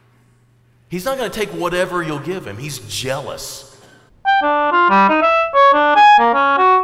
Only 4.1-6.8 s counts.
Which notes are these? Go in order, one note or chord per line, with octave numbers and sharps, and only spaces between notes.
G5
D4
F4
G3
D#4
E5
C#5
D4
G#5
A#3
C#4
F#4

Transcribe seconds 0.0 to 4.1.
He's not going to take whatever you'll give him. He's jealous.